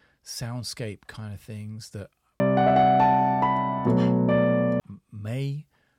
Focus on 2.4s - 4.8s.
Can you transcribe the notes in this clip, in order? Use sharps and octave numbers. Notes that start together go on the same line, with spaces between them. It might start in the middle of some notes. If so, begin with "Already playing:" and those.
Already playing: C3 G3 D5
F#5
E5
F#5
A5
B5
B2 F#3 A3
D5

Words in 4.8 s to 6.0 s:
may